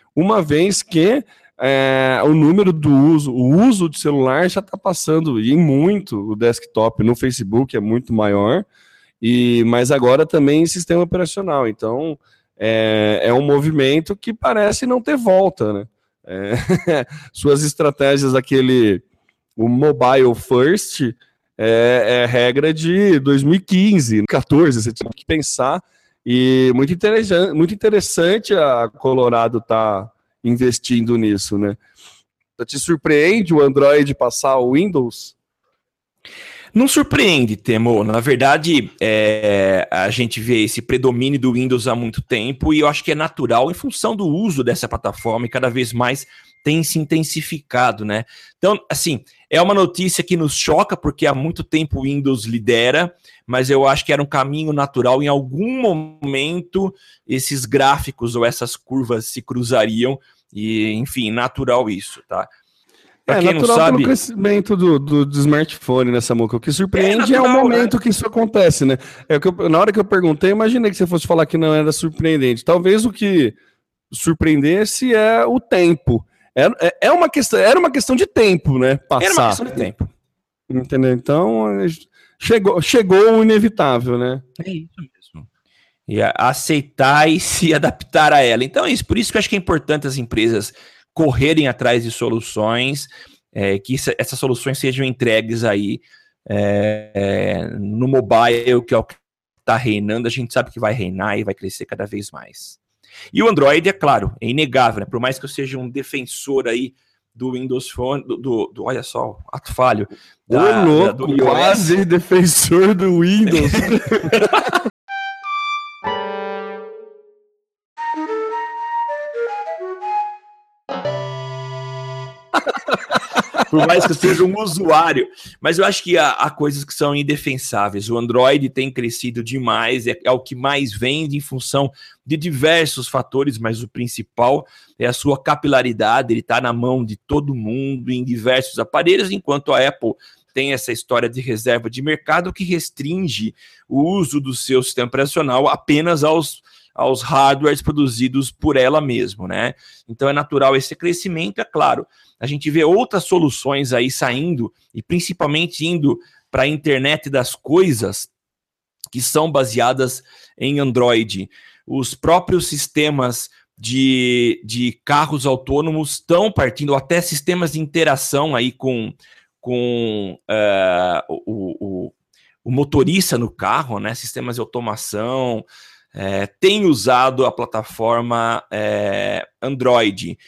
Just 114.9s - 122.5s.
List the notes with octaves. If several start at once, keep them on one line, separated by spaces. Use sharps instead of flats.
G5
D6
G3 A3 G4 G#4 A#4 C#5 A5 B5
A#5
D#4
A4
A#5
A#5
D5
A#4
G#5
E5
F#4
G#5
F#3 C4 C#4
C3 D5 E5 B5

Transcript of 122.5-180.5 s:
por mais que eu seja um usuário. Mas eu acho que há, há, coisas que são indefensáveis. O Android tem crescido demais, é, é, o que mais vende em função de diversos fatores, mas o principal é a sua capilaridade. Ele está na mão de todo mundo, em diversos aparelhos, enquanto a Apple tem essa história de reserva de mercado que restringe o uso do seu sistema operacional apenas aos, aos hardwares produzidos por ela mesma, né? Então é natural esse crescimento, é claro. A gente vê outras soluções aí saindo e principalmente indo para a internet das coisas que são baseadas em Android. Os próprios sistemas de, de carros autônomos estão partindo, até sistemas de interação aí com com uh, o, o, o, motorista no carro, né, sistemas de automação, é, tem usado a plataforma é, Android.